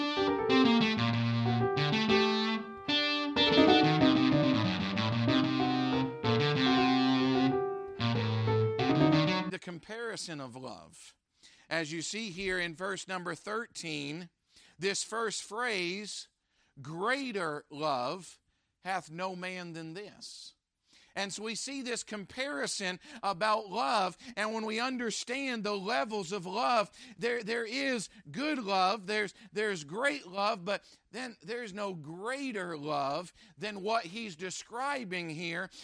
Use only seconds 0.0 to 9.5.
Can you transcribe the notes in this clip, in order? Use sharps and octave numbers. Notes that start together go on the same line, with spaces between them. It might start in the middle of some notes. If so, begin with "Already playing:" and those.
Already playing: D4
G4
A#4
A4
C4 G4
A#3
A3
A#2
A#2
F#4
G4
D3
A3
A3 G4
D4
D4 A#4
A4
D4
D#4
D4 F#4
D#3
C3 D#4
C3
D3 D4
C3
A2
F#2
G2
A2
A#2
C3 D#4
C3
F#4
A#4
A#2 A4
D3
C3
F#4
F#4
G4
F#4
G4
A#2
A2 A#4
A4
C3 F#4
D#4
D3
D#4
D#3 D4
F#3